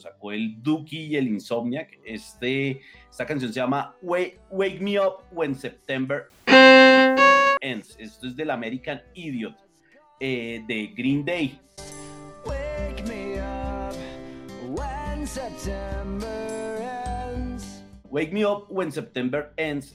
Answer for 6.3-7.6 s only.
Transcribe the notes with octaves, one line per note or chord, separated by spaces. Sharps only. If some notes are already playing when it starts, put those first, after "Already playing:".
C4 C5
C#5